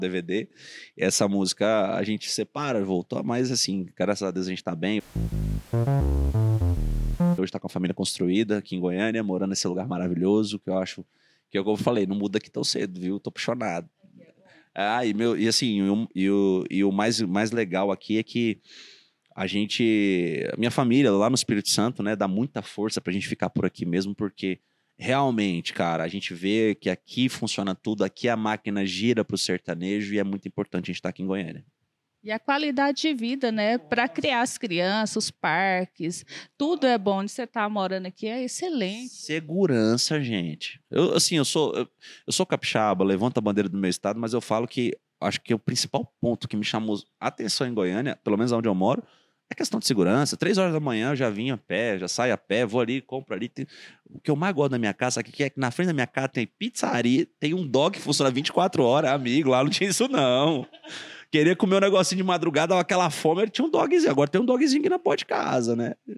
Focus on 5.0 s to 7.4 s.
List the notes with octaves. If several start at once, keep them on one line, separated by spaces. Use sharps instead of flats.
A1
G#1
A#2
C#3
C#2
A2
F2
D#1
F3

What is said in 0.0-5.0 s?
DVD. Essa música a gente separa, voltou, mas assim, graças a Deus a gente tá bem,